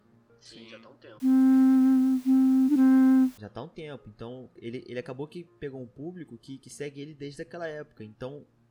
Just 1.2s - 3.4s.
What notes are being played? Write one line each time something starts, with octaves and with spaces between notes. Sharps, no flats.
C4
C4
D4
C4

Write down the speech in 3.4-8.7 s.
Já tá um tempo. Então, ele, ele acabou que pegou um público que, que segue ele desde aquela época. Então,